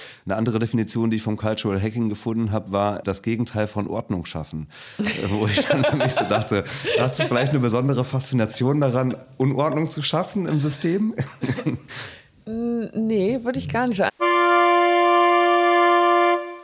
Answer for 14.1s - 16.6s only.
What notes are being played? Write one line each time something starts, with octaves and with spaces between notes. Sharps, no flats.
F4 D5 F5 C6 D6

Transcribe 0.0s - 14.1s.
Eine andere Definition, die ich vom Cultural Hacking gefunden habe, war das Gegenteil von Ordnung schaffen. Wo ich dann mich so dachte, hast du vielleicht eine besondere Faszination daran, Unordnung zu schaffen im System? Nee, würde ich gar nicht sagen.